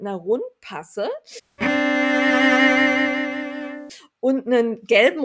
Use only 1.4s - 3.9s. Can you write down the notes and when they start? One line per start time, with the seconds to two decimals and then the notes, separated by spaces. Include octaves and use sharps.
1.60 C4 D4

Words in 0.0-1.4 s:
einer Rundpasse